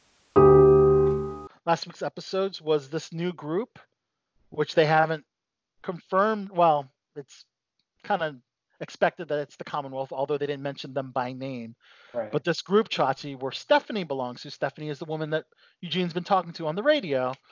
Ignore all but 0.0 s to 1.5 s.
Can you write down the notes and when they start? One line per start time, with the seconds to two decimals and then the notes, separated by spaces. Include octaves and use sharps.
0.36 D2 G4 D#6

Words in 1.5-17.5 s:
last week's episodes was this new group, which they haven't confirmed. Well, it's kind of expected that it's the Commonwealth, although they didn't mention them by name. Right. But this group, Chachi, where Stephanie belongs to, Stephanie is the woman that Eugene's been talking to on the radio,